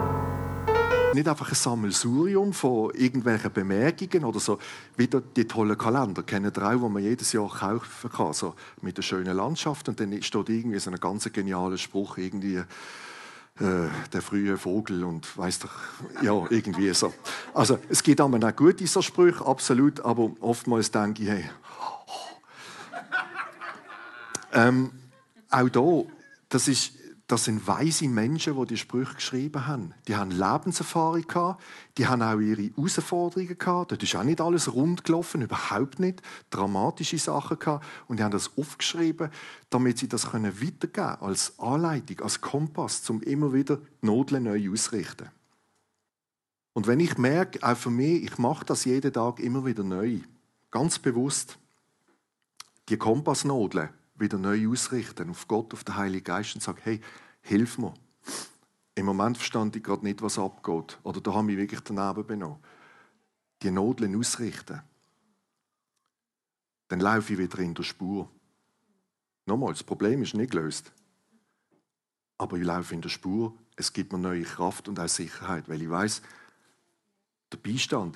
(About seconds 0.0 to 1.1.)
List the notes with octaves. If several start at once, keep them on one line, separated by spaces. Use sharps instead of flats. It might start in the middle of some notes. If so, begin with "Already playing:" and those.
Already playing: G#1 F#2 C#3 A4
A4
A#4
B4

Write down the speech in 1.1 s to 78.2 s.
nicht einfach ein Sammelsurium von irgendwelchen Bemerkungen oder so, wie die tollen Kalender, kennen ihr auch, die man jedes Jahr kaufen kann, so mit der schönen Landschaft und dann steht irgendwie so ein ganz genialer Spruch, irgendwie äh, der frühe Vogel und weiß doch, ja, irgendwie so. Also es gibt auch gute so Sprüche, absolut, aber oftmals denke ich, hey, ähm, auch da, das ist das sind weise Menschen, die die Sprüche geschrieben haben. Die haben Lebenserfahrung gehabt, die haben auch ihre Herausforderungen gehabt. Dort ist auch nicht alles rund gelaufen, überhaupt nicht. Dramatische Sachen gehabt. Und die haben das aufgeschrieben, damit sie das weitergeben können, als Anleitung, als Kompass, um immer wieder die Nodeln neu auszurichten. Und wenn ich merke, auch für mich, ich mache das jeden Tag immer wieder neu, ganz bewusst, die Kompassnodeln, wieder neu ausrichten auf Gott, auf den Heiligen Geist und sagen, hey, hilf mir. Im Moment verstand ich gerade nicht, was abgeht. Oder da habe ich wirklich daneben benommen. Die Nodeln ausrichten. Dann laufe ich wieder in der Spur. Nochmal, das Problem ist nicht gelöst. Aber ich laufe in der Spur. Es gibt mir neue Kraft und auch Sicherheit, weil ich weiß, der Beistand